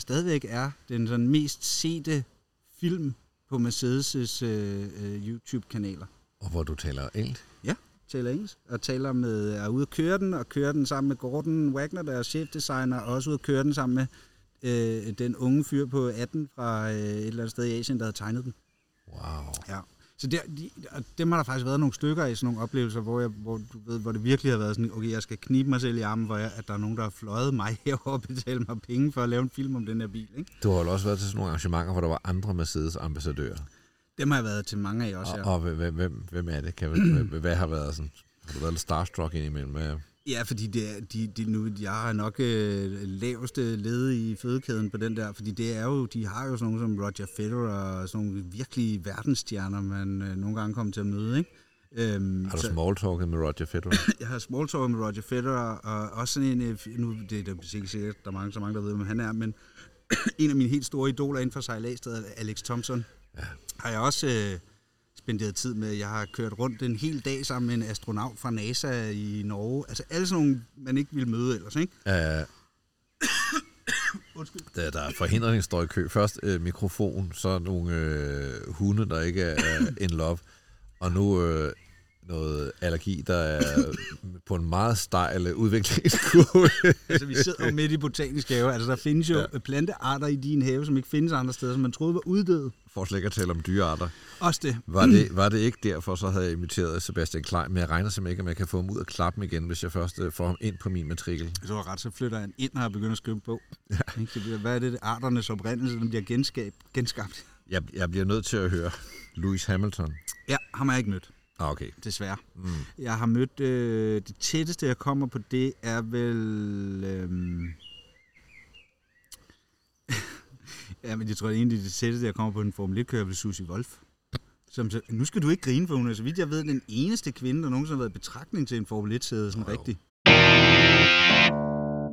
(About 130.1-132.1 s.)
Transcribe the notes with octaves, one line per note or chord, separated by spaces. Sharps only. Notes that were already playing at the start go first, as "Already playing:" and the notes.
E2 B2 D#3 F3 C4
D2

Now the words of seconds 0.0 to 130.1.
stadigvæk er den sådan mest sete film på Mercedes' øh, øh, YouTube-kanaler. Og hvor du taler engelsk? Taler engelsk. Og taler med, er ude at køre den, og køre den sammen med Gordon Wagner, der er chefdesigner, og også ude at køre den sammen med øh, den unge fyr på 18 fra øh, et eller andet sted i Asien, der havde tegnet den. Wow. Ja. Så der, de, dem har der faktisk været nogle stykker i sådan nogle oplevelser, hvor, jeg, hvor, du ved, hvor det virkelig har været sådan, okay, jeg skal knibe mig selv i armen, hvor jeg, at der er nogen, der har fløjet mig herover og betalt mig penge for at lave en film om den her bil. Ikke? Du har jo også været til sådan nogle arrangementer, hvor der var andre Mercedes-ambassadører. Dem har jeg været til mange af også, ja. Og, og hvem, hvem, er det? Kan, hvad, hvad har været sådan? Har du været lidt starstruck indimellem? Hvad, Ja, fordi det er, de, de nu, jeg har nok øh, laveste led i fødekæden på den der, fordi det er jo, de har jo sådan nogle som Roger Federer og sådan nogle virkelig verdensstjerner, man øh, nogle gange kommer til at møde, ikke? Øhm, har du så, smalltalket med Roger Federer? jeg har smalltalket med Roger Federer, og også sådan en, øh, nu det er det ikke sikkert, der er mange, så mange, der ved, hvem han er, men en af mine helt store idoler inden for sejladsstedet, Alex Thompson, ja. har jeg også... Øh, spenderet tid med. Jeg har kørt rundt en hel dag sammen med en astronaut fra NASA i Norge. Altså alle sådan nogle, man ikke ville møde ellers, ikke? Ja, Undskyld. Der, der er forhindringsstøj i kø. Først øh, mikrofon, så nogle øh, hunde, der ikke er in love. Og nu øh, noget allergi, der er på en meget stejl udviklingskurve. altså, vi sidder jo midt i botanisk have. Altså, der findes jo ja. plantearter i din have, som ikke findes andre steder, som man troede var uddøde. For slet ikke at tale om dyrearter. Også det. Var det, var det ikke derfor, så havde jeg inviteret Sebastian Klein, men jeg regner simpelthen ikke, om jeg kan få ham ud og klappe igen, hvis jeg først øh, får ham ind på min matrikel. Så var ret, så flytter han ind, og har begyndt at skrive på. Ja. Hvad er det, arternes oprindelse, der bliver genskab, genskabt? Jeg, jeg bliver nødt til at høre Louis Hamilton. Ja, ham har jeg ikke mødt. Ah, okay. Desværre. Mm. Jeg har mødt... Øh, det tætteste, jeg kommer på det, er vel... Øh, ja, men jeg tror, det er egentlig det tætteste, jeg kommer på en Formel 1-kører, ved Susie Wolf. Som, så, nu skal du ikke grine, for hun er, så vidt jeg ved, den eneste kvinde, der nogensinde har været i betragtning til en Formel 1-sæde, sådan oh, rigtig.